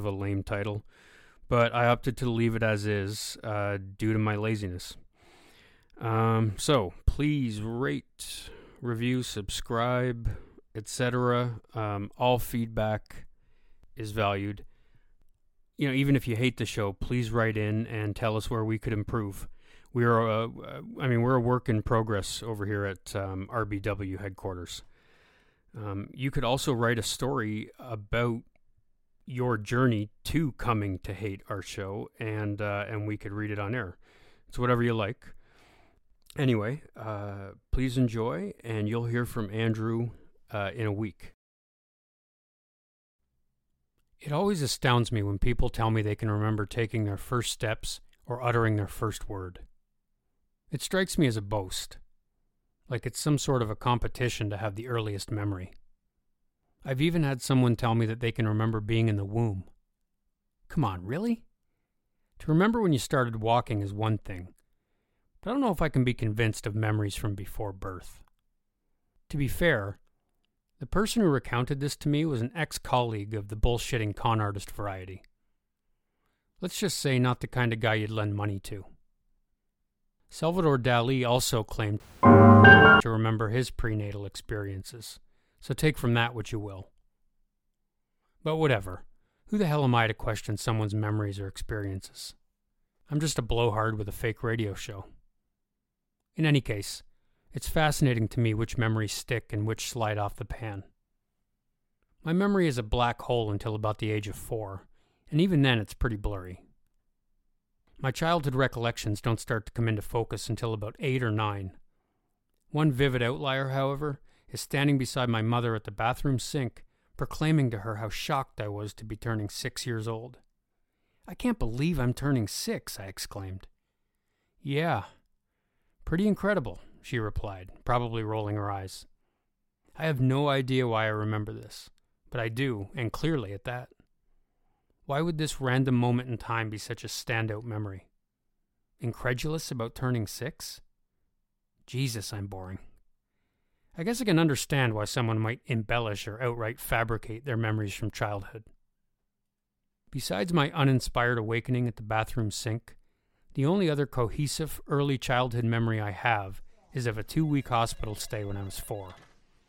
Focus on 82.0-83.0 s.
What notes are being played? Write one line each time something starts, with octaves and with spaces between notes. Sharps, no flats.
G#2 A#3 G4 C#5 C6
F1 G#3 A4 G5 G6 F7
C#6 F6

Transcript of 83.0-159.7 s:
to remember his prenatal experiences, so take from that what you will. But whatever. Who the hell am I to question someone's memories or experiences? I'm just a blowhard with a fake radio show. In any case, it's fascinating to me which memories stick and which slide off the pan. My memory is a black hole until about the age of four, and even then it's pretty blurry. My childhood recollections don't start to come into focus until about eight or nine. One vivid outlier, however, is standing beside my mother at the bathroom sink, proclaiming to her how shocked I was to be turning six years old. I can't believe I'm turning six, I exclaimed. Yeah. Pretty incredible, she replied, probably rolling her eyes. I have no idea why I remember this, but I do, and clearly at that. Why would this random moment in time be such a standout memory? Incredulous about turning six? Jesus, I'm boring. I guess I can understand why someone might embellish or outright fabricate their memories from childhood. Besides my uninspired awakening at the bathroom sink, the only other cohesive early childhood memory I have is of a two week hospital stay when I was four.